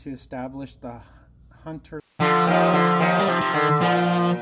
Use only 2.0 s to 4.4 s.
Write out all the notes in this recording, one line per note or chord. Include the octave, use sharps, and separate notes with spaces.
D3 F3
D#2 D#3
D3
D#2 D#3
G3
C3 F3
F3
D3 D#3
A#2 F3